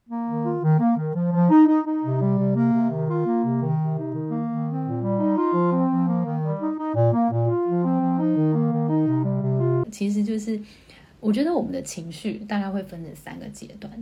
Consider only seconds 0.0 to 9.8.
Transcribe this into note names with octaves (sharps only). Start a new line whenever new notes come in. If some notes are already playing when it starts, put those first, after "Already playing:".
A#3
D#3
F4
D#3
A#3
D#3
F3
F3
D#4
D#4
D#4
C3
G3
C3
A#3
C3
D#3
F4
A#3
C3
D#3
C3
D#4
D#3
A#3
D#3
C4
A#2
G3
D#4
F4
F3
C4
F3
A#3
D#3
G3
D#4
D#4
A#2
A#3
A#2
F4
F3
C4
F3
D#4
D#3
A#3
D#3
D#4
C3
G3
C3
F4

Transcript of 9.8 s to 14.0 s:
其实就是我觉得我们的情绪大概会分成三个阶段。